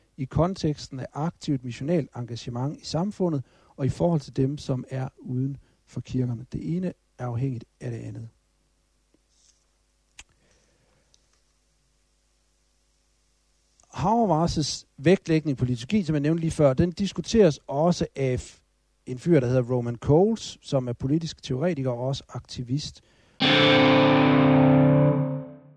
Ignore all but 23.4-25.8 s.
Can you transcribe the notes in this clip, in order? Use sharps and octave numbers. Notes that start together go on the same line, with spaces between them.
D3 C4